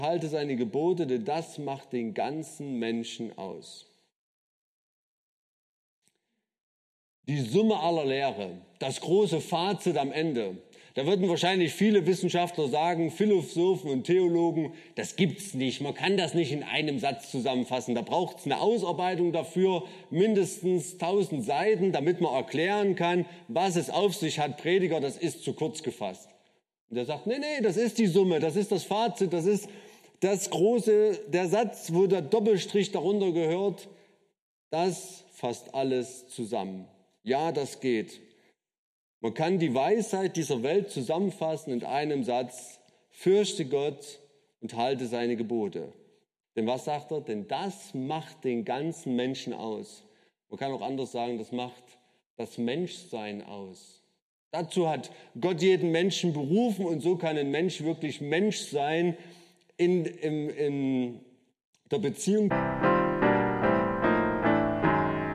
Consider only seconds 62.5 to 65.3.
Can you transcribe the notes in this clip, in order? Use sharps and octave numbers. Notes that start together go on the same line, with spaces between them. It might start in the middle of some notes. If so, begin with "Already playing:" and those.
Already playing: C3 E3 G3
D#3 G3 C4 F4
B2 G3 A#3 D4
A2 E3 G3 C4
A2 F3 A#3 D#4
A2 E3 A3 D4
F#2 D#3 G#3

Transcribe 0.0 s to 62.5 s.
halte seine Gebote, denn das macht den ganzen Menschen aus. Die Summe aller Lehre, das große Fazit am Ende. Da würden wahrscheinlich viele Wissenschaftler sagen, Philosophen und Theologen, das gibt's nicht. Man kann das nicht in einem Satz zusammenfassen. Da braucht's eine Ausarbeitung dafür, mindestens tausend Seiten, damit man erklären kann, was es auf sich hat. Prediger, das ist zu kurz gefasst. Und er sagt, nee, nee, das ist die Summe, das ist das Fazit, das ist das große, der Satz, wo der Doppelstrich darunter gehört, das fasst alles zusammen. Ja, das geht. Man kann die Weisheit dieser Welt zusammenfassen in einem Satz, fürchte Gott und halte seine Gebote. Denn was sagt er? Denn das macht den ganzen Menschen aus. Man kann auch anders sagen, das macht das Menschsein aus. Dazu hat Gott jeden Menschen berufen und so kann ein Mensch wirklich Mensch sein in, in, in der Beziehung